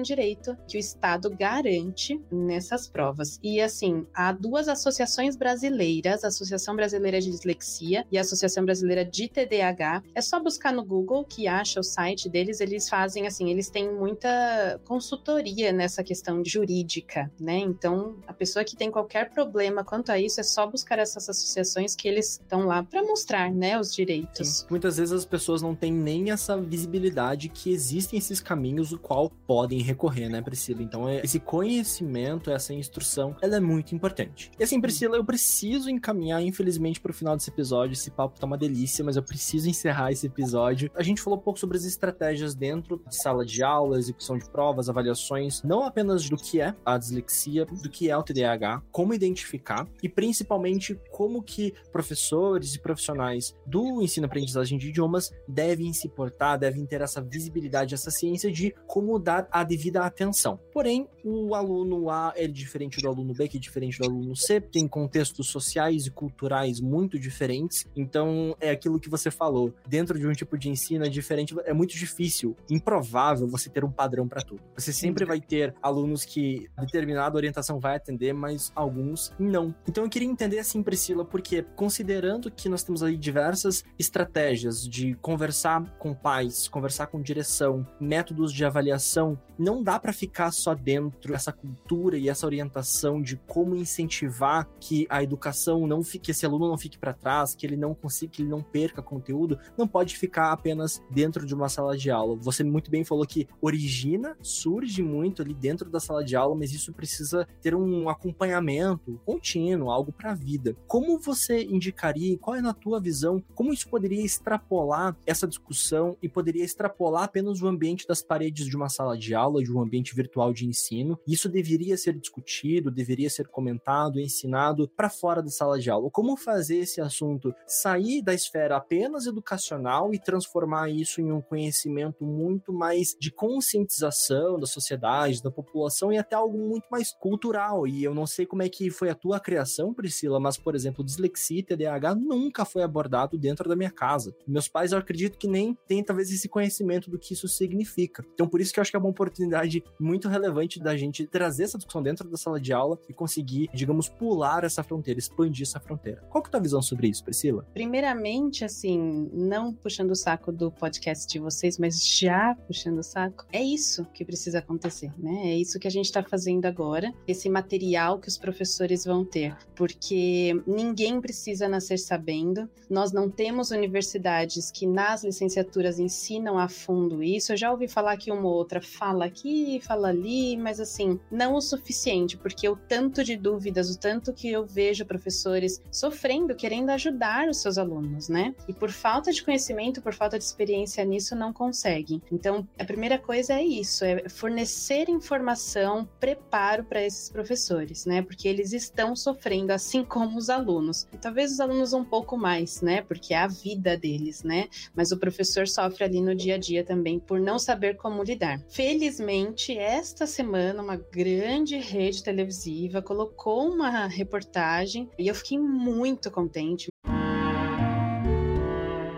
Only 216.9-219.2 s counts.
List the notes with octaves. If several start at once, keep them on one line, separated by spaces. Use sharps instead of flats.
F2 D#3 G#3 A#3 C#4
A2 A#3
D1 D2 F#4 A4
E3 D4